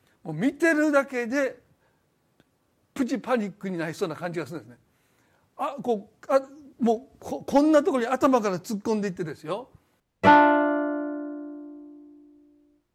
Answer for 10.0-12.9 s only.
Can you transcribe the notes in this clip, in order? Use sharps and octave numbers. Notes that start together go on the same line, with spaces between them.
D4 F4 D5 E5